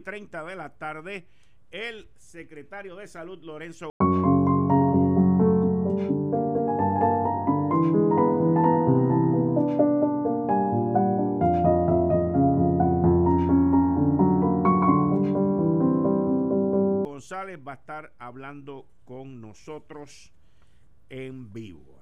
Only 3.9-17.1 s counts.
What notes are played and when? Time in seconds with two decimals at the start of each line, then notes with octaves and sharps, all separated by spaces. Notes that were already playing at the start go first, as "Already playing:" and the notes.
4.00 F#2 C#6
4.23 C#3 C6
4.46 C#3 C6
4.69 C#3 A#5
4.93 F#2
5.17 F#3
5.39 A3
5.63 A3
5.85 G3
6.09 D3
6.33 A#3
6.55 A#3
6.68 G#5
6.78 G2 A5
6.96 G#5
7.01 A#3 A5
7.25 A#3 A#5
7.47 D3 B5
7.71 E3 C6
7.93 G#3
8.11 A#5
8.17 B3 B5
8.40 E3
8.56 A5
8.64 B3 A#5
8.87 C3
9.10 E3 A5
9.33 B3
9.56 D4
9.79 D4
10.02 D4
10.25 A#3
10.48 G3 G#5
10.72 A#2
10.94 G3 F#5
11.18 D4
11.41 F2 F5
11.64 F2 D#5
11.88 F2 E5
12.10 F2 D#5
12.34 C#3 F5
12.58 F2
12.80 F2 F#5
13.04 F2
13.26 C#4 A#5
13.49 C#4
13.73 C#4 A#5
13.96 D3
14.19 F#3 A#5
14.42 A#3 B5
14.65 F#3 C#6
14.82 C#6
14.88 D3 C6
15.11 G3
15.35 G3
15.58 E3
15.80 C4
16.04 G3
16.27 C4
16.51 G3
16.73 G3